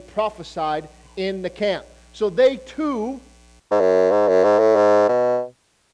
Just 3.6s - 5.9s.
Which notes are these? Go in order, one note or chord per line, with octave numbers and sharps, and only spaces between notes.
G#2
F#2
G#2
F#2
G#2
A2
G#2
B2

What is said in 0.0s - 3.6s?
prophesied in the camp. So they too